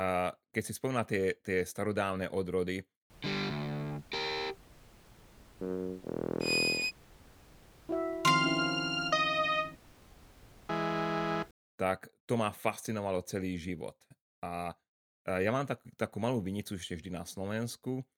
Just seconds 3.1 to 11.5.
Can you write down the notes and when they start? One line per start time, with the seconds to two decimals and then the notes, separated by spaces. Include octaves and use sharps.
3.24 D3 G3
3.50 D2
4.13 G4 A#4
5.61 F#2
6.04 E1
6.43 D#7
7.89 E4 F#4 E5
8.25 D#3 F3 C4 F5 C6 F6
8.44 C#4 E4
9.12 D#5
10.69 E3 G#3